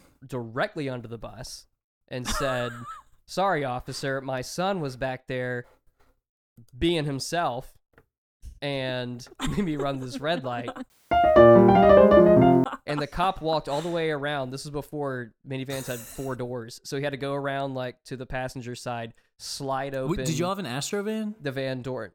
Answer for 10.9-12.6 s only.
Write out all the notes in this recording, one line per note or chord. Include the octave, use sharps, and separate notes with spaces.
F5
D#5
A#2 D5
G3
G5
G3 F5
D#5
D5
G#3 C5
D5
F3
D#5
C3
F5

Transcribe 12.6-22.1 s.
and the cop walked all the way around. This was before minivans had four doors, so he had to go around like to the passenger side, slide open. Wait, did you have an Astro van? the van door?